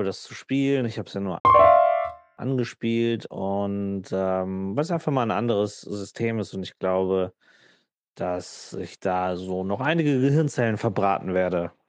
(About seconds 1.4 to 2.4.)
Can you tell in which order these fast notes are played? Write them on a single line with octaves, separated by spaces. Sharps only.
C6 C#6 D5 E5 F5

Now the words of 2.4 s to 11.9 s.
angespielt und ähm, was einfach mal ein anderes System ist und ich glaube, dass ich da so noch einige Gehirnzellen verbraten werde,